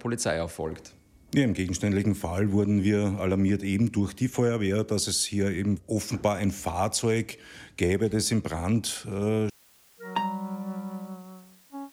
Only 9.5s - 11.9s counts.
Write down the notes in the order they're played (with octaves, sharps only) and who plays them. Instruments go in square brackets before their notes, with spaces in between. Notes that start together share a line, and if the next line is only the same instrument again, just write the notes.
[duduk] F#3 [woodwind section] A#4
[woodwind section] G3 [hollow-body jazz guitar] A#5
[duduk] C#4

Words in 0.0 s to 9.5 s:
Polizei erfolgt? Ja, Im gegenständlichen Fall wurden wir alarmiert eben durch die Feuerwehr, dass es hier eben offenbar ein Fahrzeug gäbe, das im Brand äh,